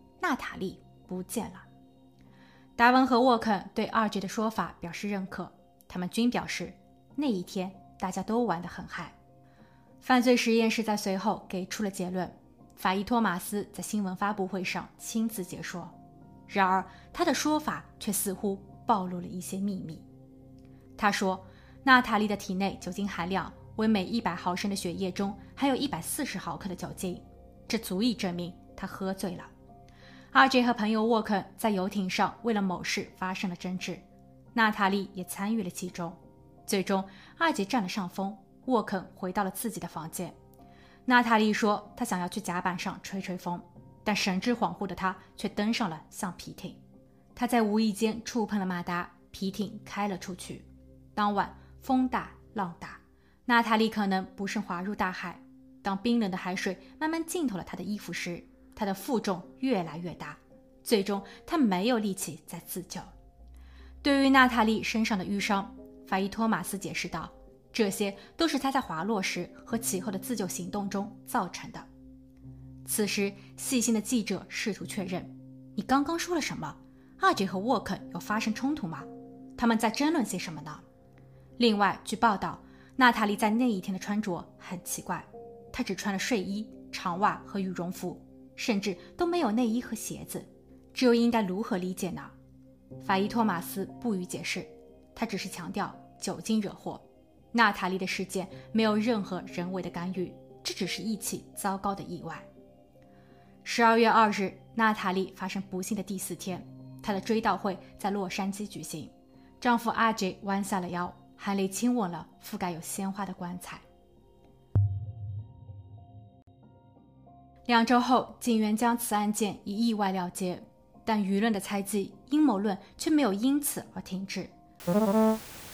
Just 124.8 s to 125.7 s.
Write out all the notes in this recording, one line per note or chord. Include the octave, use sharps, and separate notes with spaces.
F3
G#3
A3
G3
A3